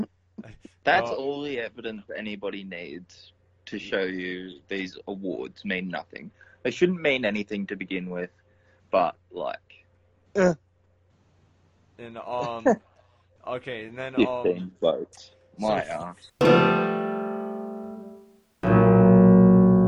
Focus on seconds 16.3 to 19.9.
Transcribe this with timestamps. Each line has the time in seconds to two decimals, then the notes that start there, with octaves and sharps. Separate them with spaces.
16.41 F3 G3 A3 B3
18.63 B1 A#2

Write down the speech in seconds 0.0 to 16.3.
That's Uh, all the evidence anybody needs to show you these awards mean nothing. They shouldn't mean anything to begin with, but like and um, okay, and then fifteen um, votes. My so ass.